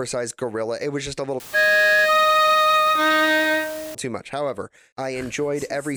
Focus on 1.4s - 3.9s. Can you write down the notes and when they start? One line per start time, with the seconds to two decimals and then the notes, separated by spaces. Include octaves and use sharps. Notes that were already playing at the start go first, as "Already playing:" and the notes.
1.54 D#5 G#6
2.08 D#6
2.97 D#4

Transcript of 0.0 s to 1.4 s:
oversized gorilla. It was just a little